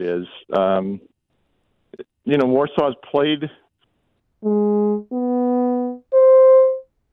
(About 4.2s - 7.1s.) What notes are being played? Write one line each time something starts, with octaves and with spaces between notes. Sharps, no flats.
G#3
B3
C5